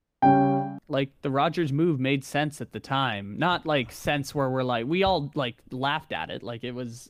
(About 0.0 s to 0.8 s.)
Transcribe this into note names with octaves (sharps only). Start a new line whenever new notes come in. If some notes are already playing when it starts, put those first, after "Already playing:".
C#3 G3 C#4 G5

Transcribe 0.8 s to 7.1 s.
Like the Rodgers move made sense at the time. Not like sense where we're like we all like laughed at it, like it was